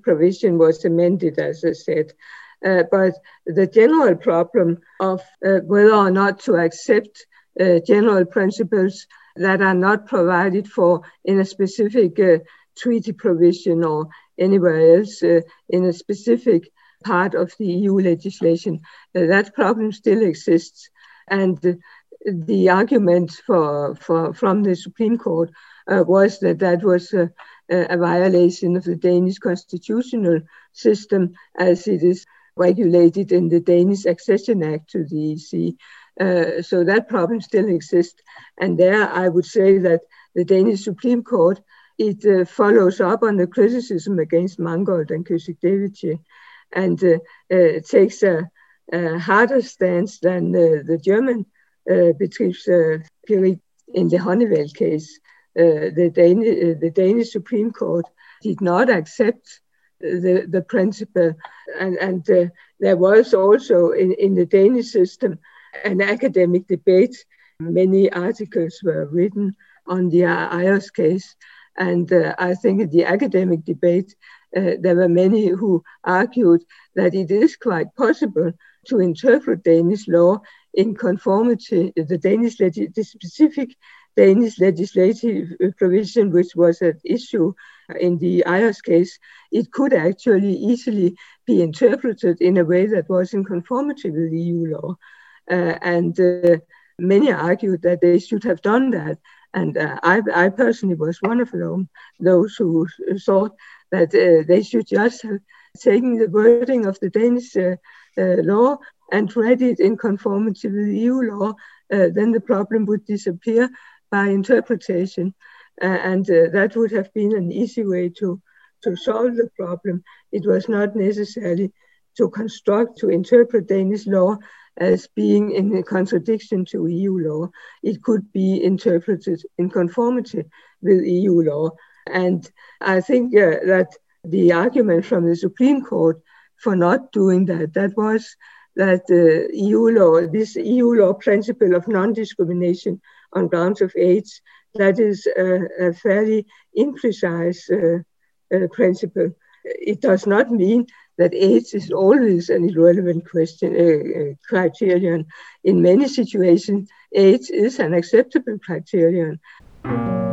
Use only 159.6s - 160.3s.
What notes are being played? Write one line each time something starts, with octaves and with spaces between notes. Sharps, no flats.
C3
A#2 F#4
F#3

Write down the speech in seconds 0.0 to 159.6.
provision was amended, as I said. Uh, but the general problem of uh, whether or not to accept uh, general principles that are not provided for in a specific uh, treaty provision or anywhere else uh, in a specific part of the EU legislation. Uh, that problem still exists. And the argument for, for, from the Supreme Court uh, was that that was a, a violation of the Danish constitutional system as it is regulated in the Danish Accession Act to the EC. Uh, so that problem still exists. And there I would say that the Danish Supreme Court, it uh, follows up on the criticism against Mangold and Kücükdeveci and uh, uh, takes a, a, harder stance than the German uh, Betriebsgericht in the Honeywell case. the, Dan- the Danish Supreme Court did not accept the, the principle. And, and uh, there was also in, in the Danish system an academic debate. Many articles were written on the Ajos case. And uh, I think in the academic debate, uh, there were many who argued that it is quite possible to interpret Danish law in conformity, the Danish the specific Danish legislative provision, which was at issue in the Ajos case, it could actually easily be interpreted in a way that was in conformity with EU law. Uh, and uh, many argued that they should have done that. And uh, I, I, personally was one of them, those who thought that uh, they should just have taken the wording of the Danish uh, uh, law and read it in conformity with EU law, then the problem would disappear by interpretation. Uh, and uh, that would have been an easy way to, to solve the problem. It was not necessary to construct, to interpret Danish law as being in contradiction to EU law. It could be interpreted in conformity with EU law. And I think uh, that the argument from the Supreme Court for not doing that, that was that the EU law, this EU law principle of non-discrimination on grounds of age, that is a, a fairly imprecise uh, uh, principle. It does not mean that age is always an irrelevant question uh, criterion. In many situations, age is an acceptable criterion,